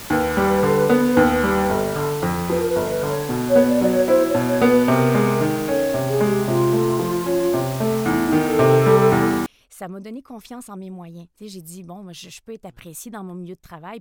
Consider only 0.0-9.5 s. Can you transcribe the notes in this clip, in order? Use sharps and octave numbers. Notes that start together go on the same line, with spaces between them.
D#2 B4
G3
D3
B3
D#2
G3
G1
D3
F2
F3 B4
A#4
B4
G1
B4
D3
C#5
B2
C#5
B3
D5
F#3 D5
C#5
E4 C5
C#5
B2
C#5
B3
B4
C3 A#4
G#3
D#3
C#4 A4
C3
G#4
G#3
G4
C3 F4
A3
F3
C#4
C3
A3
E2 D#4
D4
D#4
D#3
A4
C3
G3
E2